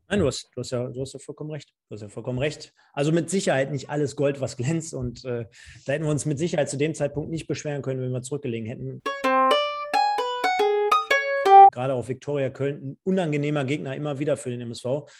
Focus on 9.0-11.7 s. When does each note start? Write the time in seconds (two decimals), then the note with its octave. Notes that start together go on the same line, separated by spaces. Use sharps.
9.06 C#5
9.24 C4
9.51 D5
9.94 G#5
10.18 B4
10.44 F#5
10.59 G#4
10.92 D#6
11.11 C#5
11.46 G4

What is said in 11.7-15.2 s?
Gerade auf Viktoria Köln, ein unangenehmer Gegner immer wieder für den MSV.